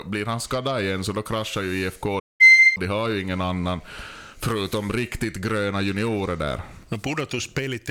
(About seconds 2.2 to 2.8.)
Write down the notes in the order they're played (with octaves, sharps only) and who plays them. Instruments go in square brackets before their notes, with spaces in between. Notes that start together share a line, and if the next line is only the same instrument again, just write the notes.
[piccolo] C7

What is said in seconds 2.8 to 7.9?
de har ju ingen annan förutom riktigt gröna juniorer där. No pudotuspelit